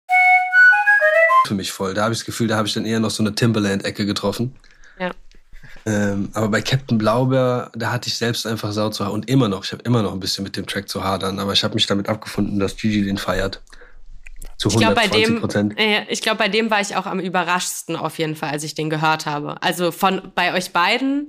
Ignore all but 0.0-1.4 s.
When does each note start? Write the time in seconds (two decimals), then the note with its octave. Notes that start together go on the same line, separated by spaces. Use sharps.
0.10 F#5
0.52 F#6
0.72 G#5
0.86 G#6
1.01 D#5
1.14 E5
1.29 C6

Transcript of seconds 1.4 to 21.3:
für mich voll. Da habe ich das Gefühl, da habe ich dann eher noch so eine Timberland-Ecke getroffen. Ja. Ähm, aber bei Captain Blaubeer, da hatte ich selbst einfach Sau zu und immer noch, ich habe immer noch ein bisschen mit dem Track zu hadern, aber ich habe mich damit abgefunden, dass Gigi den feiert. Zu Ich glaube, bei 120 dem, Prozent. äh, ich glaube, bei dem war ich auch am überraschsten auf jeden Fall, als ich den gehört habe. Also von bei euch beiden